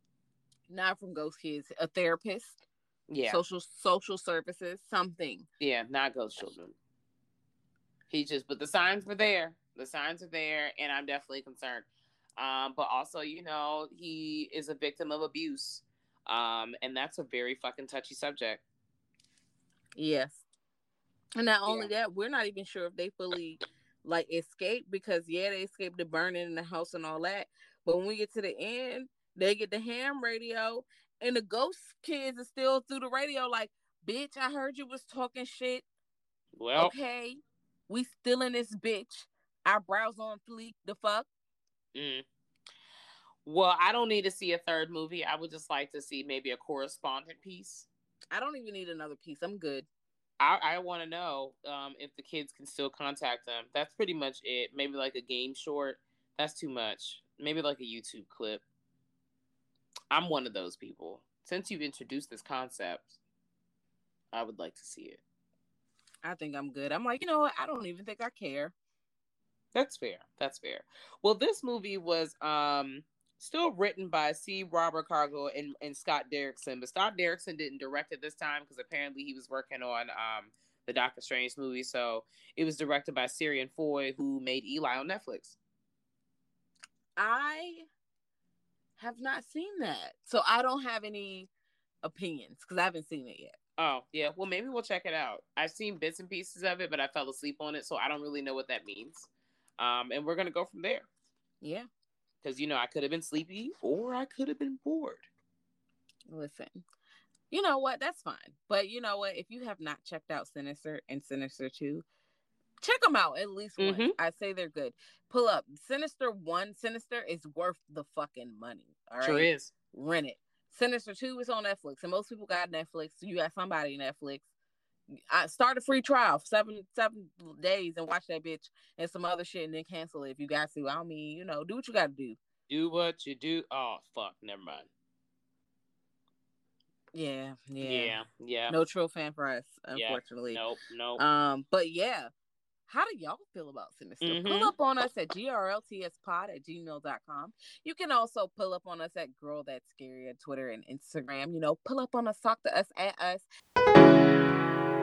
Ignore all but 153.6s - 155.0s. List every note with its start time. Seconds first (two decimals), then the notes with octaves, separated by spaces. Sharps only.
153.76 B4
153.87 G#4
153.95 C#3 E3 G#3 C#4 E4 F#4